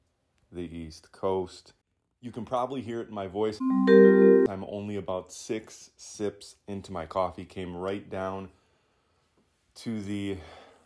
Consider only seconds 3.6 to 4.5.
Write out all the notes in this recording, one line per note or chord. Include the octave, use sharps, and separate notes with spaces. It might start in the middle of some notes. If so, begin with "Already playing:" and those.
Already playing: C4
G3
G3 G4 A#4
F4
C4